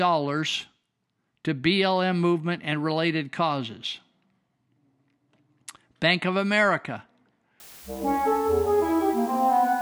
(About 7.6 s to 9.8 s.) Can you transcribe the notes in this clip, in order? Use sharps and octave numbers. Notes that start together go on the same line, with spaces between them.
C2
C#4
A4
E2
G#4
E4
G4
A#3
C4
B3
F#5